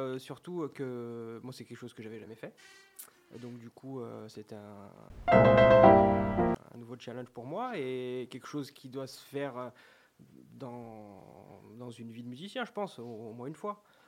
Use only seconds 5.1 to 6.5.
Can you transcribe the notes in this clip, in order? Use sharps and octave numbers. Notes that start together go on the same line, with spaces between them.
F5
C2 A#2 G#3 C5 E5
C5 E5
C5 E5
C5 E5
G2 G3 A#3 E4 G4
F3 A#3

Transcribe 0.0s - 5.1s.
surtout que moi c'est quelque chose que j'avais jamais fait. Donc du coup c'était un,